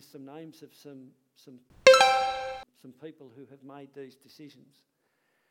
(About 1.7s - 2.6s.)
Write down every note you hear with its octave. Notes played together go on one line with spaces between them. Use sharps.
C5
E6
G5